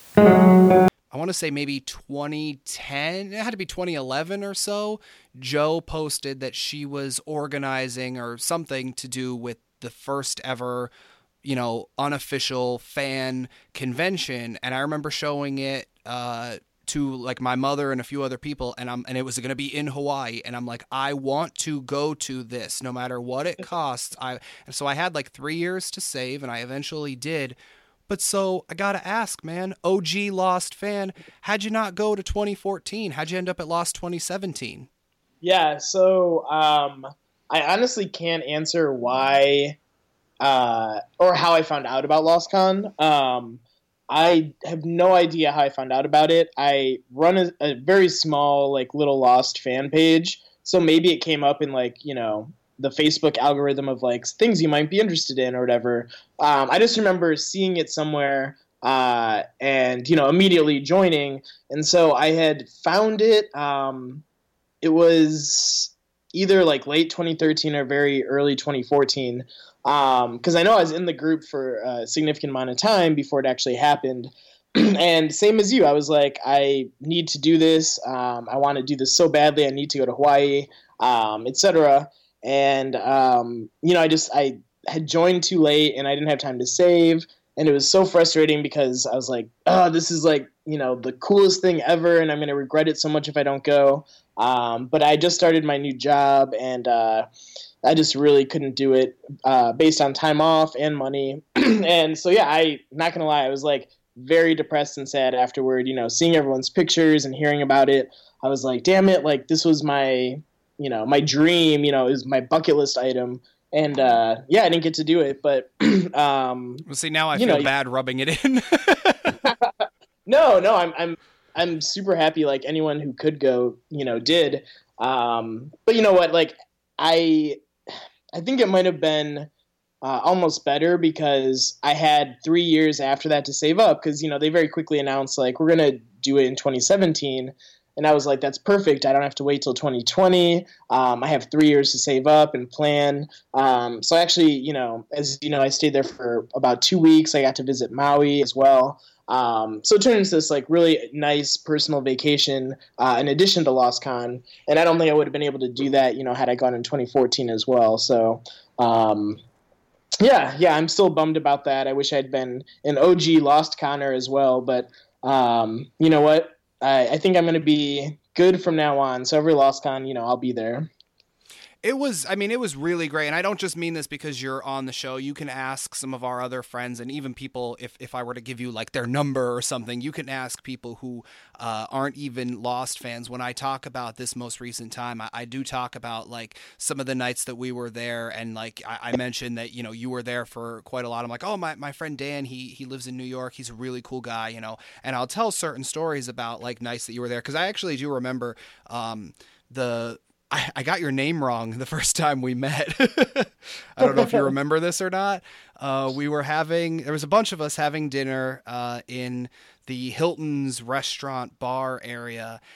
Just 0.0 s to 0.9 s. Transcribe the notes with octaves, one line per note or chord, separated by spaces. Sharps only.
G#3
F#3
F#3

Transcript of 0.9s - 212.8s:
I want to say maybe 2010, it had to be 2011 or so. Jo posted that she was organizing or something to do with the first ever, you know, unofficial fan convention. And I remember showing it, uh, to like my mother and a few other people and I'm and it was going to be in Hawaii and I'm like I want to go to this no matter what it costs I and so I had like 3 years to save and I eventually did but so I gotta ask, man, OG Lost fan, how'd you not go to 2014? How'd you end up at Lost 2017? Yeah, so um, I honestly can't answer why uh, or how I found out about LostCon. Um, I have no idea how I found out about it. I run a, a very small, like, little Lost fan page, so maybe it came up in like you know the Facebook algorithm of like things you might be interested in or whatever. Um, I just remember seeing it somewhere uh, and you know immediately joining, and so I had found it. Um, it was either like late 2013 or very early 2014 because um, I know I was in the group for a significant amount of time before it actually happened. and same as you, I was like, I need to do this. Um, I want to do this so badly. I need to go to Hawaii, um, etc and um, you know, I just I had joined too late and I didn't have time to save, and it was so frustrating because I was like, oh, this is like you know the coolest thing ever, and I'm gonna regret it so much if I don't go. Um, but I just started my new job and. Uh, I just really couldn't do it uh, based on time off and money. and so, yeah, I not gonna lie, I was like very depressed and sad afterward. You know, seeing everyone's pictures and hearing about it, I was like, damn it, like this was my you know my dream you know is my bucket list item and uh, yeah i didn't get to do it but um well, see now i feel know, bad rubbing it in no no i'm i'm I'm super happy. Like anyone who could go, you know, did. Um, but you know what? Like I, I think it might have been uh, almost better because I had three years after that to save up because you know they very quickly announced like we're gonna do it in 2017 and I was like, that's perfect. I don't have to wait till 2020. Um, I have three years to save up and plan. Um, so actually, you know, as you know, I stayed there for about two weeks. I got to visit Maui as well. Um, so it turned into this like really nice personal vacation uh, in addition to LostCon. And I don't think I would have been able to do that, you know, had I gone in 2014 as well. So um, yeah, yeah, I'm still bummed about that. I wish I'd been an OG Lost Conner as well, but um, you know what? I, I think I'm going to be good from now on. So every Lost Con, you know, I'll be there. It was, I mean, it was really great. And I don't just mean this because you're on the show. You can ask some of our other friends and even people, if, if I were to give you like their number or something, you can ask people who uh, aren't even Lost fans. When I talk about this most recent time, I, I, do talk about like some of the nights that we were there. And like I, I, mentioned that, you know, you were there for quite a lot. I'm like, oh, my, my friend Dan, he, he lives in New York. He's a really cool guy, you know, and I'll tell certain stories about like nights that you were there. Cause I actually do remember, um, the I, I got your name wrong the first time we met. I don't know if you remember this or not. Uh, we were having, there was a bunch of us having dinner uh, in the Hilton's restaurant bar area,